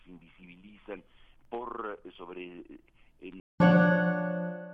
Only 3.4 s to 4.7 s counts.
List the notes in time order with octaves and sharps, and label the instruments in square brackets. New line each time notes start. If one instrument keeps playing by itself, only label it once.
[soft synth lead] F3 [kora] D4 C#5 F#5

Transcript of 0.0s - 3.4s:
se invisibilizan por sobre